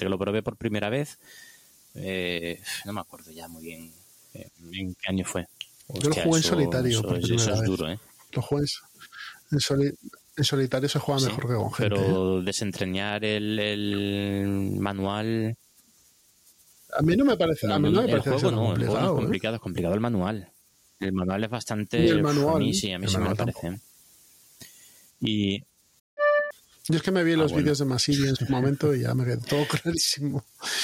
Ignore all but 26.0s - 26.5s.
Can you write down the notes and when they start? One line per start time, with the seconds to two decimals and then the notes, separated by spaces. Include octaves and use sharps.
26.19 D5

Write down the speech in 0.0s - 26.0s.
Que lo probé por primera vez. Eh, no me acuerdo ya muy bien eh, en qué año fue. Yo lo jugué en solitario. Eso, es duro, ¿eh? Lo jugué en solitario en solitario se juega mejor que con gente. Pero ¿eh? desentrañar el, manual. A mí no me parece. A mí no me parece el juego, no, complicado, el juego es complicado, es complicado el manual. El manual es bastante. el manual, a mí sí, a mí sí me parece. Y.